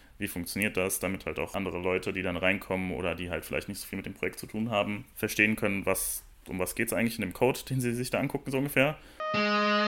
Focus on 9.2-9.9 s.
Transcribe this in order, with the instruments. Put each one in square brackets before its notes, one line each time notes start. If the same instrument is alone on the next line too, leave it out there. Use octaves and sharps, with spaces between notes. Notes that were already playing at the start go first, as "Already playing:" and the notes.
Already playing: [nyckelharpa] D#5
[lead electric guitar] G#3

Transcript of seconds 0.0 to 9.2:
wie funktioniert das, damit halt auch andere Leute, die dann reinkommen oder die halt vielleicht nicht so viel mit dem Projekt zu tun haben, verstehen können, was, um was geht es eigentlich in dem Code, den sie sich da angucken, so ungefähr.